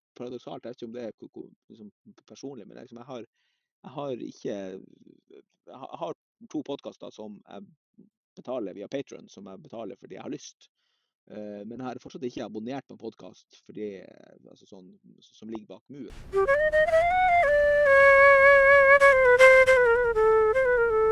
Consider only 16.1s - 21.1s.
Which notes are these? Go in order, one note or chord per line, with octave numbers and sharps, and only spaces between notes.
G4
C#5
D5
D#5
D#5
F5
E5
F5
F#5
F5
C#5
D5
C#5
C#5
C5
B4
C5
C5
B4
A#4
B4
A#4
A4
C5
B4
A#4
A4